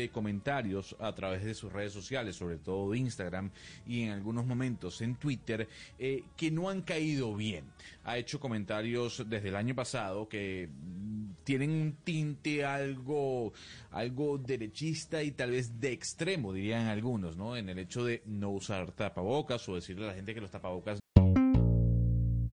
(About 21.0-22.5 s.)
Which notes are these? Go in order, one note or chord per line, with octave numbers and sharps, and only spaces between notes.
F#2
C4
A#1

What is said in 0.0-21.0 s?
de comentarios a través de sus redes sociales, sobre todo de Instagram y en algunos momentos en Twitter, eh, que no han caído bien. Ha hecho comentarios desde el año pasado que tienen un tinte algo, algo derechista y tal vez de extremo, dirían algunos, ¿no? En el hecho de no usar tapabocas o decirle a la gente que los tapabocas